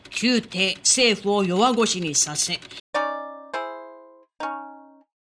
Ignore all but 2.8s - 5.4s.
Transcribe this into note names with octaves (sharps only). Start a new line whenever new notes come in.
C#4 D#4 D5
E4 G#4 C5
C#4 D#4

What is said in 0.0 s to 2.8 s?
宮廷、政府を弱腰にさせ、